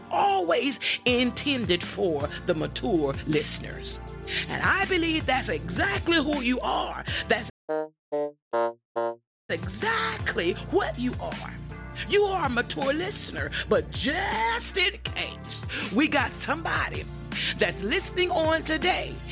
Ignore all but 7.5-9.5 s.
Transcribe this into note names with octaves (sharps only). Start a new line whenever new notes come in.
D#3
D3
A#2
A#2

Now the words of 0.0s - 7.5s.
always intended for the mature listeners. And I believe that's exactly who you are. That's